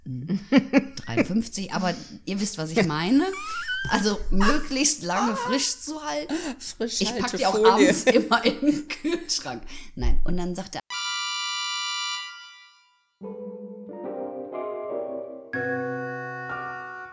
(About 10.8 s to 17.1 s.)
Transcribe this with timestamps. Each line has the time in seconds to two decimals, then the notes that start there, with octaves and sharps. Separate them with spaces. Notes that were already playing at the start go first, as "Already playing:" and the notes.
10.90 B5 D6 F6
13.21 G3 G#3 A4 B4
13.89 D4 F4 A#5
14.04 C4 D4 G4 A#4 C5 F5
14.51 F#4 G#4 D#5 E5 C6 D6
14.88 C4 E4 G4 A#4 C#5 D5
15.53 C3 F#4 B4 G#6
16.49 D6 F6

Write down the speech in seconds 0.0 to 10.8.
Mhm. 53, aber ihr wisst, was ich meine. Also möglichst lange frisch zu halten. Frisch ich packe die auch abends immer in den Kühlschrank. Nein, und dann sagte